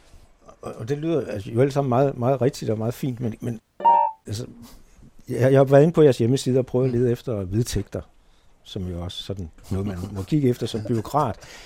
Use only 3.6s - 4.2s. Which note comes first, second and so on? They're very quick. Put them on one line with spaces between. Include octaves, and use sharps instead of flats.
D5 A#5 G5 A5